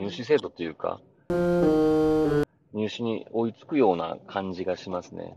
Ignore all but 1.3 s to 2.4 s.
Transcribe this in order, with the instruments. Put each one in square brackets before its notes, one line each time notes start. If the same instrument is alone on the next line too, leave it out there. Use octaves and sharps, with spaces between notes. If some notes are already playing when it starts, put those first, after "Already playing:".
Already playing: [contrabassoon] F3
D#3
D3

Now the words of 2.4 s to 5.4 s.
入試に追いつくような感じがしますね。